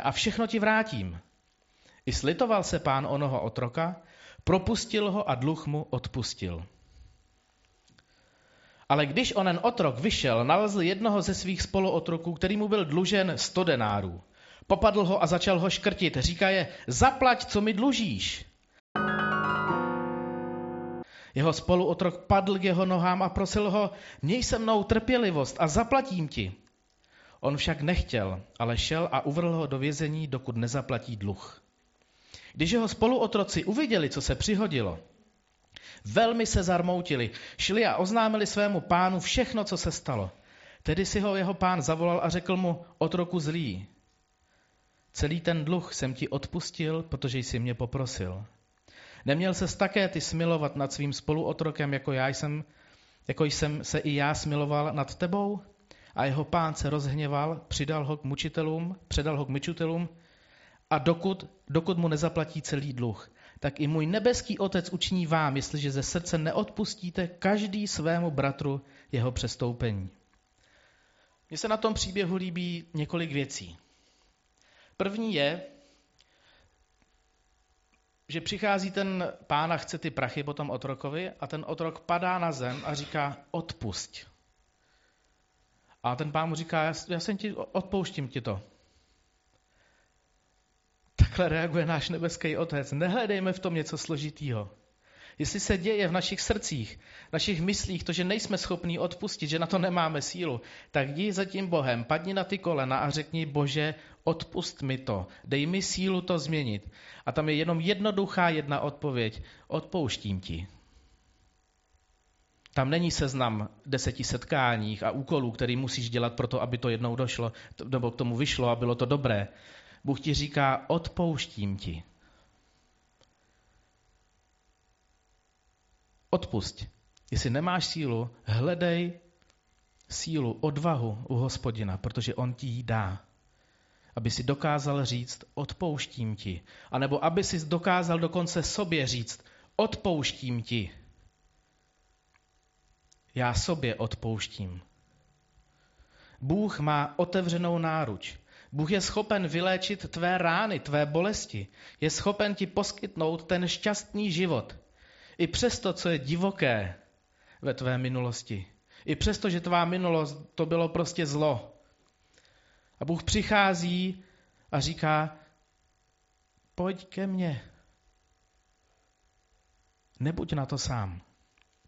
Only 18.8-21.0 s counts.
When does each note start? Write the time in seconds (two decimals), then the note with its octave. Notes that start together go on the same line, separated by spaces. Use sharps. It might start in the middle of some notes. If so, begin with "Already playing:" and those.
18.95 G#1 G#2 F#3 D#6 F#6
19.07 F6 G#6
19.19 D#6 F#6
19.32 C#6 F6
19.44 B5 D#6
19.49 F6
19.55 B5 D#6
19.67 F3 B3 A#5 C#6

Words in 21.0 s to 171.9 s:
Jeho spoluotrok padl k jeho nohám a prosil ho, měj se mnou trpělivost a zaplatím ti. On však nechtěl, ale šel a uvrhl ho do vězení, dokud nezaplatí dluh. Když jeho spoluotroci uviděli, co se přihodilo, velmi se zarmoutili, šli a oznámili svému pánu všechno, co se stalo. Tedy si ho jeho pán zavolal a řekl mu, otroku zlý, celý ten dluh jsem ti odpustil, protože jsi mě poprosil. Neměl ses také ty smilovat nad svým spoluotrokem, jako já jsem, jako jsem se i já smiloval nad tebou? A jeho pán se rozhněval, přidal ho k mučitelům, předal ho k mučitelům a dokud, dokud mu nezaplatí celý dluh, tak i můj nebeský otec učiní vám, jestliže ze srdce neodpustíte každý svému bratru jeho přestoupení. Mně se na tom příběhu líbí několik věcí. První je, že přichází ten pán a chce ty prachy po tom otrokovi a ten otrok padá na zem a říká odpusť. A ten pán mu říká, já, já jsem ti, odpouštím ti to. Takhle reaguje náš nebeský otec. Nehledejme v tom něco složitýho. Jestli se děje v našich srdcích, v našich myslích to, že nejsme schopní odpustit, že na to nemáme sílu, tak jdi za tím Bohem, padni na ty kolena a řekni, Bože, odpust mi to, dej mi sílu to změnit. A tam je jenom jednoduchá jedna odpověď, odpouštím ti. Tam není seznam deseti setkáních a úkolů, který musíš dělat pro to, aby to jednou došlo, nebo k tomu vyšlo a bylo to dobré. Bůh ti říká, odpouštím ti. Odpusť. Jestli nemáš sílu, hledej sílu, odvahu u hospodina, protože on ti ji dá. Aby si dokázal říct, odpouštím ti. A nebo aby si dokázal dokonce sobě říct, odpouštím ti. Já sobě odpouštím. Bůh má otevřenou náruč. Bůh je schopen vyléčit tvé rány, tvé bolesti. Je schopen ti poskytnout ten šťastný život. I přesto, co je divoké ve tvé minulosti. I přesto, že tvá minulost to bylo prostě zlo. A Bůh přichází a říká, pojď ke mně. Nebuď na to sám.